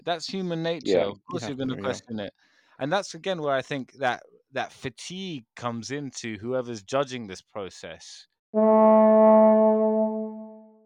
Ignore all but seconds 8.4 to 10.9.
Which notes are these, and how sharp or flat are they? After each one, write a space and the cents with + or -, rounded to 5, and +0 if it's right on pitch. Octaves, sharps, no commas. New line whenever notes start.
A3 -20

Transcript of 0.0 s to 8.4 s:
That's human nature. Yeah, of course, you you are going to, question it, and that's again where I think that that fatigue comes into whoever's judging this process.